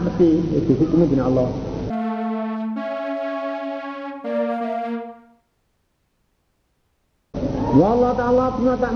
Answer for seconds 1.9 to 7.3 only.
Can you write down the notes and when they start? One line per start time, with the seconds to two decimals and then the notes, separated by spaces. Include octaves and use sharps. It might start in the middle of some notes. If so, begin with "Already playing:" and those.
Already playing: A3 F5
2.76 C#4 E5
4.24 A#3 D5
4.48 F5
4.61 A#3 E5
4.73 F5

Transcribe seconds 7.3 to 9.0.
Ya Allah Ta'ala punya tak